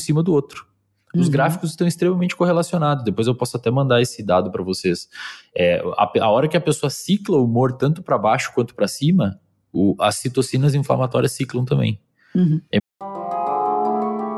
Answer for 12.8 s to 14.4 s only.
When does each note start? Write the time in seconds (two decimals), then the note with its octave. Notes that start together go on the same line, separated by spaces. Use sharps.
13.01 G3
13.15 F3
13.31 G#4
13.46 D3
13.65 A3
13.85 E4
14.02 C#6
14.19 G4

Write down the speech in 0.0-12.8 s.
cima do outro. Os uhum. gráficos estão extremamente correlacionados. Depois eu posso até mandar esse dado para vocês. É, a, a, hora que a pessoa cicla o humor tanto para baixo quanto para cima, o, as citocinas inflamatórias ciclam também. Uhum. É